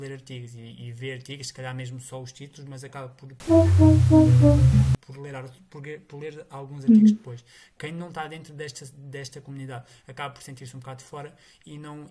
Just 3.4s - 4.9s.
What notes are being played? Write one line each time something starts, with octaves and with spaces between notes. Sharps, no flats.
F#2 E4
F#2
B2 D#4
B2
C4 D#4
B2
D2 D4
C3
G#3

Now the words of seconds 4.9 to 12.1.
por, ler, por, por ler alguns artigos uhum. depois. Quem não está dentro desta, desta comunidade acaba por sentir-se um bocado fora e não,